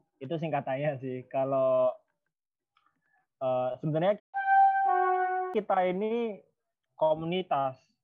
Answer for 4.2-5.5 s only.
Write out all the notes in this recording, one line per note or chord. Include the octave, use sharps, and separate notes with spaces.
G5
F#4